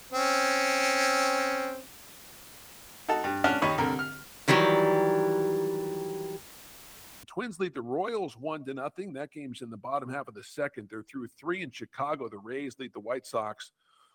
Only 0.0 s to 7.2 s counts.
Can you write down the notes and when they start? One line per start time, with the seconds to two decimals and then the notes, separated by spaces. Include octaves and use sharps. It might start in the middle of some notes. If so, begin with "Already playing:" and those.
0.12 C4 C#4
3.09 D#4 F#4 A4
3.24 G2
3.44 C#4 D4 F#5 F6
3.62 D#2 D#4 C#5 D#5 B5
3.78 C2 D3 A#4
3.99 F6
4.48 D#3 E3 F#3 G3 G4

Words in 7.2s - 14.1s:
Twins lead the Royals 1 to nothing. That game's in the bottom half of the second. They're through three in Chicago. The Rays lead the White Sox